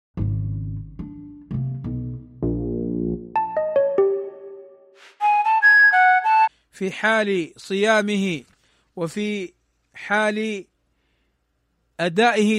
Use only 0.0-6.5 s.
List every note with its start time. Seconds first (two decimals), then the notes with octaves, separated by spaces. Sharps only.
0.17 G#1 C#3
0.99 D4
1.51 C3 A#3
1.84 B1
2.43 A#1
3.36 A5
3.57 D#5
3.76 C#5
3.98 G4
5.21 G#5
5.45 A5
5.62 G#6
5.92 F#5
6.24 A5